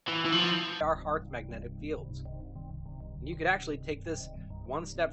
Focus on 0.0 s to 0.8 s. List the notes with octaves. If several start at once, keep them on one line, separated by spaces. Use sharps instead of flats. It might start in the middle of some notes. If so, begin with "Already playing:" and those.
E3
E3
F3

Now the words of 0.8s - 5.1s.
our heart's magnetic fields. You could actually take this one step